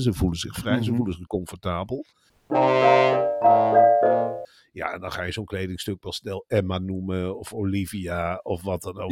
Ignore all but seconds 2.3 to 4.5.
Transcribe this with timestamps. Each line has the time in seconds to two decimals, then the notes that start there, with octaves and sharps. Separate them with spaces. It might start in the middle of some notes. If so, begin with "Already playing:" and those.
2.51 C3 D#4 A#4 D5 G5 A#5
2.82 A#4 D5 F5 A#5
3.12 A#4 D5 G5
3.42 A2 A#4 D5 F5 A#5
3.72 A4 D5 F5
4.02 A#2 A4 C5 D#5